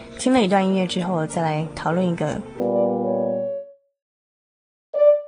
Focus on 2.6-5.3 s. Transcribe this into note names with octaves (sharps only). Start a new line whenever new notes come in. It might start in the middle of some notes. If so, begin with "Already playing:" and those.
Already playing: A#2 G3 B3
D5
C#5
D5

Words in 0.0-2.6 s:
听了一段音乐之后，再来讨论一个